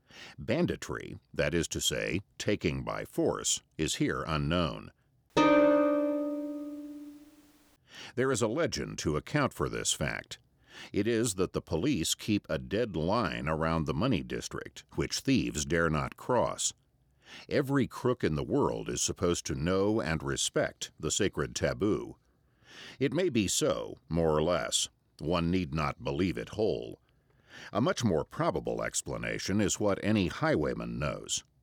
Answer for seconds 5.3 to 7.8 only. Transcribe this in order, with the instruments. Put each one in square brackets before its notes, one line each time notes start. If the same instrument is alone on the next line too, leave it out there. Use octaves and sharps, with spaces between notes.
[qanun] D4 D#4 C5 D5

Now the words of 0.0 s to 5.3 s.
Banditry, that is to say, taking by force, is here unknown.